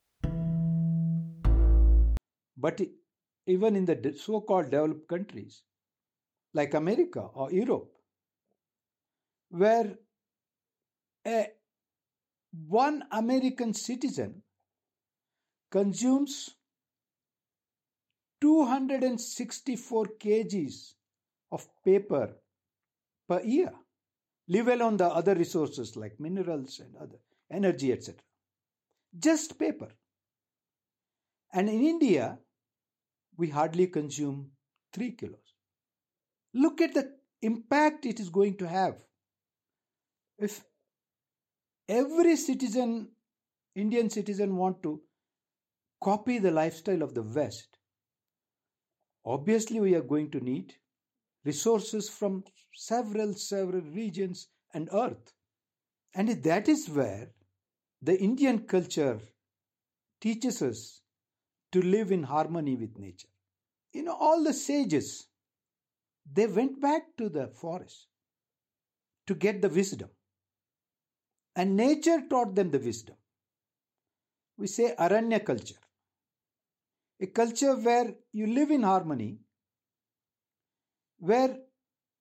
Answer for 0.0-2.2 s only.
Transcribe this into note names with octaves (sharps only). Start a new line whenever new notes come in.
E3
A1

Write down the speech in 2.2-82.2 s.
but even in the so called developed countries like America or Europe, where a, one American citizen consumes 264 kgs of paper per year, leave alone the other resources like minerals and other energy, etc. Just paper. And in India, we hardly consume 3 kilos. Look at the impact it is going to have. If every citizen, Indian citizen, want to copy the lifestyle of the West, obviously we are going to need resources from several, several regions and earth. And that is where the Indian culture teaches us to live in harmony with nature. You know, all the sages, they went back to the forest to get the wisdom. And nature taught them the wisdom. We say Aranya culture. A culture where you live in harmony, where